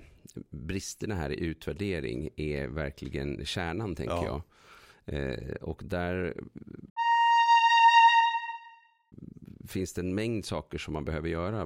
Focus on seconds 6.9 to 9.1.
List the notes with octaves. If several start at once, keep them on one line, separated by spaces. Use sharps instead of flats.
A#5